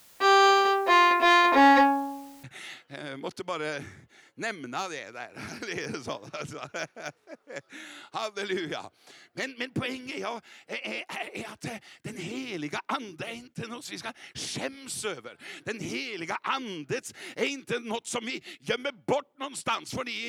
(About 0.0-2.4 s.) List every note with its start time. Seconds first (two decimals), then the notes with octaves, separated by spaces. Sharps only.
0.21 G4
0.88 F4
1.22 F4
1.54 C#4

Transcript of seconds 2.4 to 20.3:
eh, eh, måste bara nämna det där. Det är så. Alltså. Halleluja. Men, men poängen ja, är, är, är att eh, den heliga ande är inte något vi ska skäms över. Den heliga andet är inte något som vi gömmer bort någonstans för